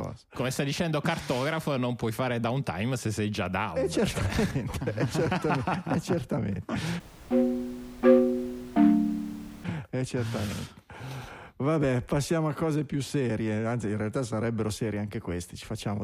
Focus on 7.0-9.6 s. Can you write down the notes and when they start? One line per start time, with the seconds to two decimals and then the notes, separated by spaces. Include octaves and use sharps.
7.31 B3 F#4 C5
8.03 B3 F#4 C5
8.76 F#3 A3 D4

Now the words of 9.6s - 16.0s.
eh, certamente. Vabbè, passiamo a cose più serie, anzi in realtà sarebbero serie anche queste, ci facciamo